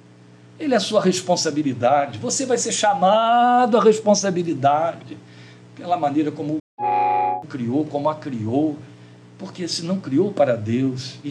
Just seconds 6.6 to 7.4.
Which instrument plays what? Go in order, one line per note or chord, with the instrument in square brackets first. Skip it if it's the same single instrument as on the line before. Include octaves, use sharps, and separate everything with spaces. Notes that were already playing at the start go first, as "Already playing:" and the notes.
[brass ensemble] B2 B3 C#4 G4 F#5 G#5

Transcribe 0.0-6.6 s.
Ele é sua responsabilidade. Você vai ser chamado à responsabilidade pela maneira como o